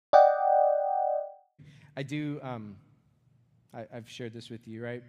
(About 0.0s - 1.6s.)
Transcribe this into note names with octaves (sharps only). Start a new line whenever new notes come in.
D5 D#5 F#5 G5